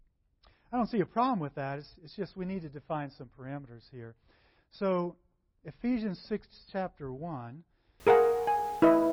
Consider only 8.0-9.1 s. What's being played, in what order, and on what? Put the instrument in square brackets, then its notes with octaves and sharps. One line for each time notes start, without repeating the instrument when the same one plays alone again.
[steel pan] G#4 A#4 F5 F#5 A#5
G#5
E4 B4 D#5